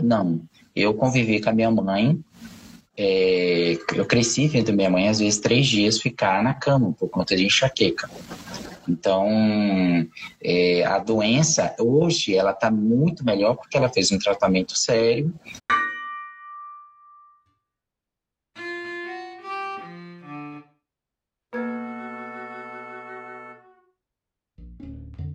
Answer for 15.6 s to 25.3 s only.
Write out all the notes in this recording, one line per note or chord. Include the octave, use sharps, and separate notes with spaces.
D6 F#6 A#6
F4
F#4
G4
F3
D3
B2 A#3 F#4 A4 B4 F5 G#6
A#1
D1 C#4
F2 D3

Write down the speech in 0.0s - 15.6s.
Não. Eu convivi com a minha mãe, é, eu cresci vendo minha mãe, às vezes, três dias ficar na cama por conta de enxaqueca. Então, é, a doença, hoje, ela está muito melhor porque ela fez um tratamento sério